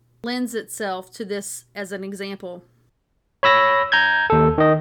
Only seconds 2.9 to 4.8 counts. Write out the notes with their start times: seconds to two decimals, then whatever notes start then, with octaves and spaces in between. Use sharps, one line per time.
3.43 C#5 B5 E6 A#6
3.92 A#5 G6 G#6
4.30 D#2 A4
4.58 D#3 D#5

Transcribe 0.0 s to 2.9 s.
lends itself to this as an example.